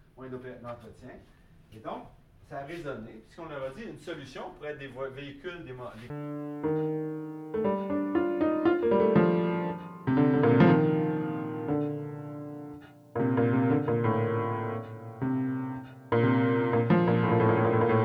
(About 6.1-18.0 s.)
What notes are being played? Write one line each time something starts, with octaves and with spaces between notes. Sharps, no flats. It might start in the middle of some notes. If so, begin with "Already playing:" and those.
Already playing: D3
D#3
A3
G3
D4
F4
D#4
F4
A#3
G3
A3
F3
C3
D3
D3
A#2
C3
F3
D#3
D3
A#2
C3
A#2
C3
D3
A#2
A2
C3
A#2
C3
A#2
F3
A#2
A2
A#2
A2
A#2
A2
A#2
A2
A#2
A2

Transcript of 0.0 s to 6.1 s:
moins d'entretien. Et donc, ça a résonné, puisqu'on leur a dit une solution pourrait être des véhicules, des, des